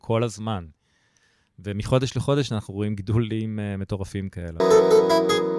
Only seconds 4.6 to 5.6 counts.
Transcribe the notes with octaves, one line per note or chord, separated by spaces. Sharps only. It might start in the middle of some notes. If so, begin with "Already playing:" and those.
Already playing: F#2 E3 B3 D#4
A4
A4
E4
G#4